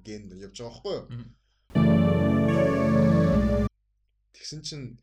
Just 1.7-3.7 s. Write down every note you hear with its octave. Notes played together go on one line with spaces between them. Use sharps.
F#2 C#3 E3 A3 D5
C#5
F#2 C#3 E3 A3 D5
B1 A2 G#3